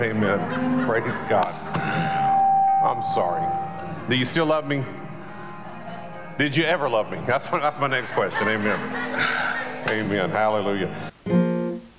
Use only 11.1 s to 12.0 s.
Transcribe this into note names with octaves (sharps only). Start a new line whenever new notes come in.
F3 G#3 A#3